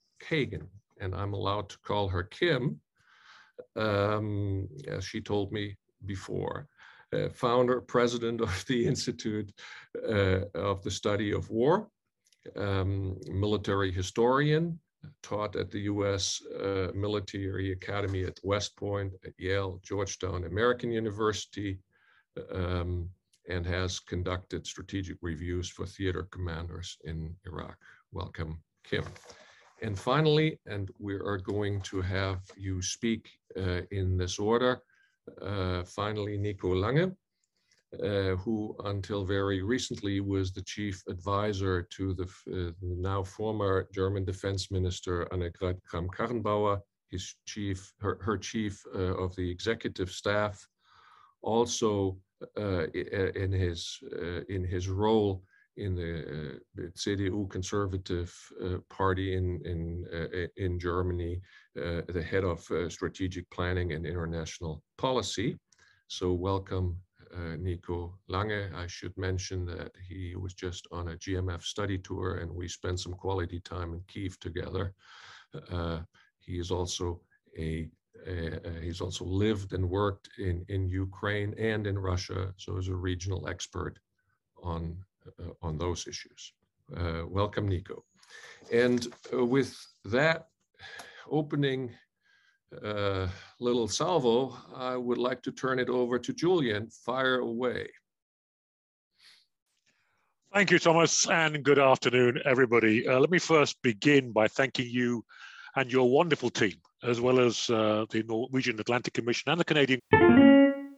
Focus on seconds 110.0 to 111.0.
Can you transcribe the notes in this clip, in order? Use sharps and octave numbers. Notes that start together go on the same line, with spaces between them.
A4
F4
A#3
C#4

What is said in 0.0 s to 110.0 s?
Kagan, and I'm allowed to call her Kim, um, as she told me before, uh, founder, president of the Institute uh, of the Study of War, um, military historian, taught at the US uh, Military Academy at West Point, at Yale, Georgetown, American University, um, and has conducted strategic reviews for theater commanders in Iraq. Welcome, Kim. And finally, and we are going to have you speak uh, in this order, finally, Nico Lange, uh, who until very recently was the chief advisor to the, uh, now former German defense minister Annegret Kramp-Karrenbauer, his chief, her, her chief uh, of the executive staff, also uh, in his uh, in his role in the uh, CDU Conservative uh, Party in in uh, in Germany, uh, the head of strategic planning and international policy. So welcome, Nico Lange. I should mention that he was just on a GMF study tour, and we spent some quality time in Kiev together. he is also a uh, he's also lived and worked in, in Ukraine and in Russia, so is a regional expert on, uh, on those issues. Uh, welcome, Nico. And uh, with that opening uh, little salvo, I would like to turn it over to Julian. Fire away. Thank you, Thomas, and good afternoon, everybody. Uh, let me first begin by thanking you and your wonderful team, as well as uh, the Norwegian Atlantic Commission and the Canadian